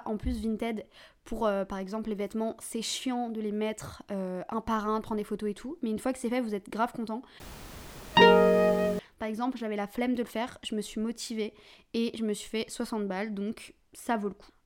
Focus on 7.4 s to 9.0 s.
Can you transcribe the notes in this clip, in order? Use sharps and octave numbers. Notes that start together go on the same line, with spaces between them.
F#3 A#3 G#4 A#4 D#5 A#5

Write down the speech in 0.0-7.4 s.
En plus, Vinted, pour euh, par exemple les vêtements, c'est chiant de les mettre un par un, de prendre des photos et tout. Mais une fois que c'est fait, vous êtes grave content.